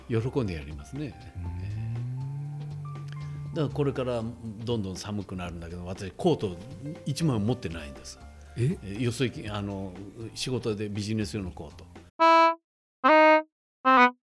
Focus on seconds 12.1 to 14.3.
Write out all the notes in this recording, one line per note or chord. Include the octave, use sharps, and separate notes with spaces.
E4
C4
D#4
C4
B3